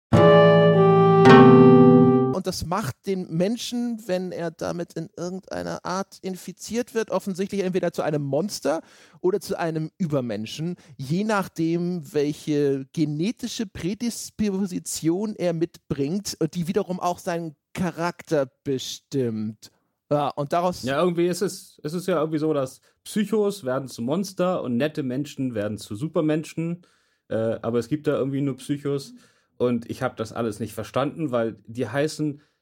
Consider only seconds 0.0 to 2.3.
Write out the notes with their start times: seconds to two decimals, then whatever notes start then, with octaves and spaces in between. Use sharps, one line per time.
0.13 A2 E3 F3 G#4 D5
0.74 G4
1.25 C3 A3 B3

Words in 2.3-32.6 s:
Und das macht den Menschen, wenn er damit in irgendeiner Art infiziert wird, offensichtlich entweder zu einem Monster oder zu einem Übermenschen, je nachdem, welche genetische Prädisposition er mitbringt die wiederum auch seinen Charakter bestimmt. Ja, und daraus. Ja, irgendwie ist es, ist es ja irgendwie so, dass Psychos werden zu Monster und nette Menschen werden zu Supermenschen. Äh, aber es gibt da irgendwie nur Psychos. Und ich habe das alles nicht verstanden, weil die heißen